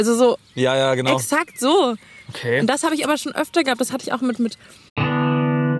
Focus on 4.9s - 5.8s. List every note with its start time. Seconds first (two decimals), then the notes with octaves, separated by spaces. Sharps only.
4.98 D3 E3 B3 D4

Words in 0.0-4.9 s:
Also so Ja, ja, genau. exakt so. Okay. Und das habe ich aber schon öfter gehabt. Das hatte ich auch mit, mit,